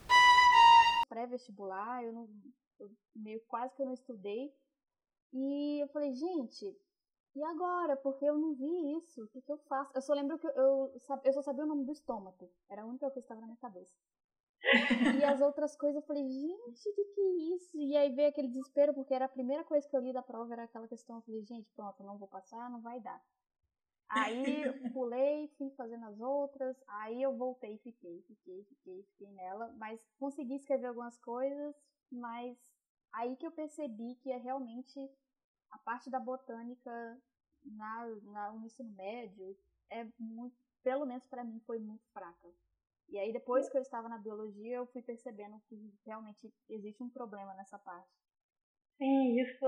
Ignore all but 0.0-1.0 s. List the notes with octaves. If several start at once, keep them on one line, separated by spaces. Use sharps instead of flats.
B5
A#5